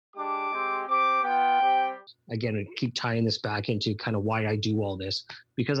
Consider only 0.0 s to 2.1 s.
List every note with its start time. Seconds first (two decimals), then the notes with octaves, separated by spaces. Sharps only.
0.15 G#3 D4 G4 D6
0.51 G#3 C4 G4
0.87 C4 G4 D6
1.24 B3 F4 G5
1.61 G3 C4 G4